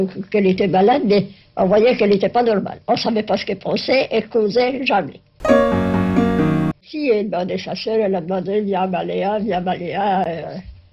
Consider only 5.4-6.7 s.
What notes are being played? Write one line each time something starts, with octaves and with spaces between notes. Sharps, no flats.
D#5
A#3 C#5
F#2
F#2
A#3
D#3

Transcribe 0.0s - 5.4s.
qu'elle était malade, mais on voyait qu'elle n'était pas normale. On ne savait pas ce qu'elle pensait et causait jamais.